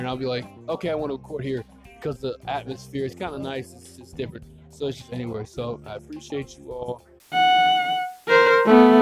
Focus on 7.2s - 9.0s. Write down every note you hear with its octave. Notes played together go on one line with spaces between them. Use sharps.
F#5
A#4 C5
A3 B3